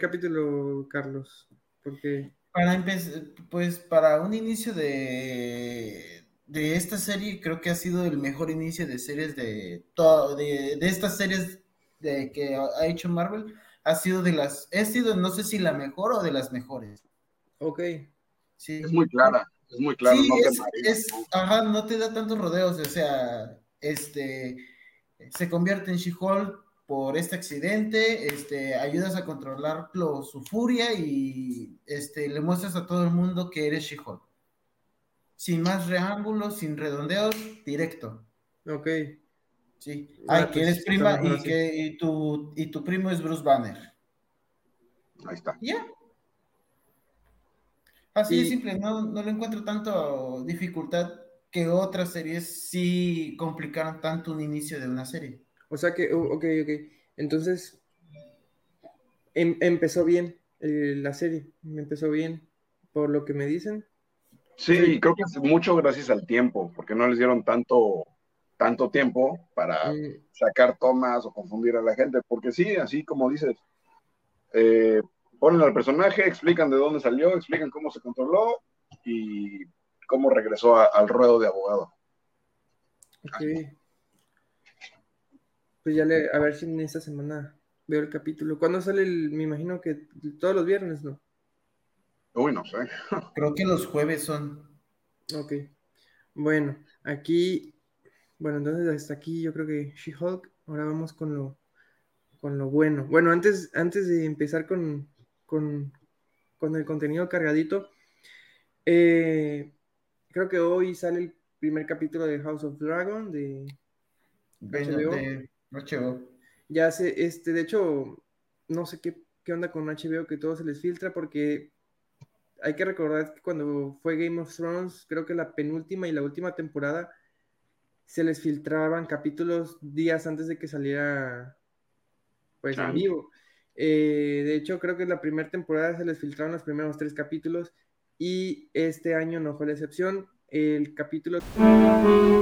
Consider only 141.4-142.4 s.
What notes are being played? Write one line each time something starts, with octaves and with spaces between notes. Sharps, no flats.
G3 A3 E4
G#3 F#4